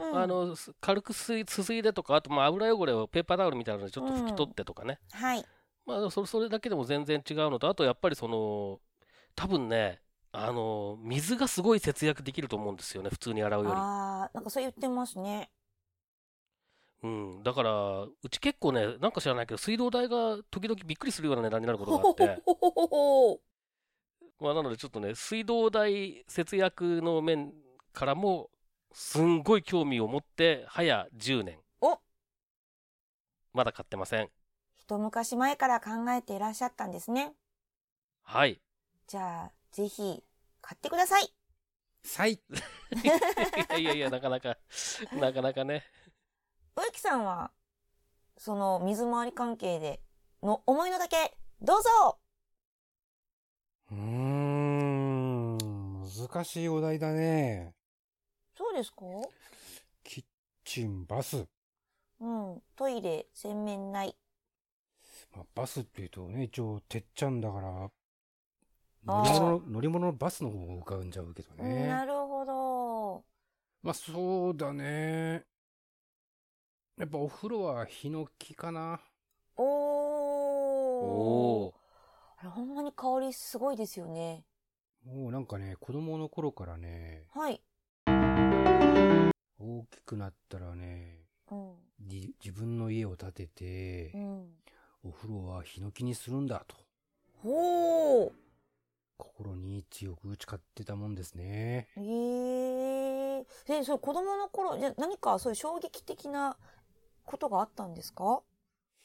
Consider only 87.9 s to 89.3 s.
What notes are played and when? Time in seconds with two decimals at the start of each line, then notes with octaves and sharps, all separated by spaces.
88.07 C2
88.22 C2
88.36 C2
88.52 G3
88.66 F#4
88.81 D4
88.96 G3
89.10 E3